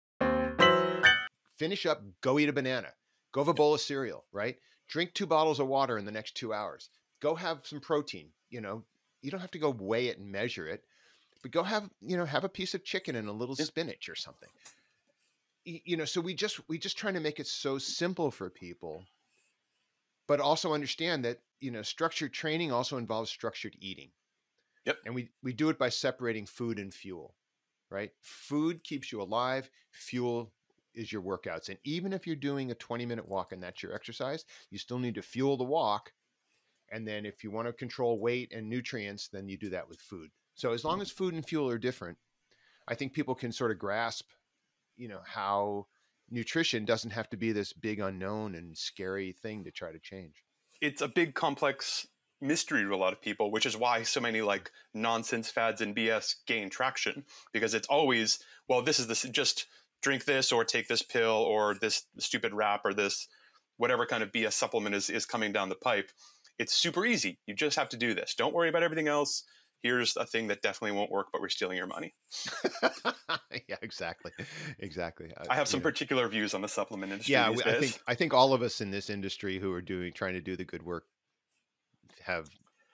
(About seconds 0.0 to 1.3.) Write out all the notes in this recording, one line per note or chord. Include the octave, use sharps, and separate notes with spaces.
D#2 C4
E3 F#3 C5 E6 B6 F#7
F#6 G6 A6 C#7 F#7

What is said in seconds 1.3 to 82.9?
Finish up, go eat a banana. Go have a bowl of cereal, right? Drink two bottles of water in the next two hours. Go have some protein, you know, you don't have to go weigh it and measure it, but go have you know have a piece of chicken and a little spinach or something. You know, so we just we just trying to make it so simple for people, but also understand that you know structured training also involves structured eating. Yep. And we we do it by separating food and fuel, right? Food keeps you alive. Fuel is your workouts. And even if you're doing a 20 minute walk and that's your exercise, you still need to fuel the walk and then if you want to control weight and nutrients, then you do that with food. So as long as food and fuel are different, I think people can sort of grasp, you know, how nutrition doesn't have to be this big unknown and scary thing to try to change. It's a big complex mystery to a lot of people, which is why so many like nonsense fads and BS gain traction because it's always, well, this is this just drink this or take this pill or this stupid wrap or this whatever kind of BS supplement is, is coming down the pipe. It's super easy. You just have to do this. Don't worry about everything else. Here's a thing that definitely won't work, but we're stealing your money. yeah, exactly, exactly. Uh, I have some particular views on the supplement industry. Yeah, I think I think all of us in this industry who are doing trying to do the good work have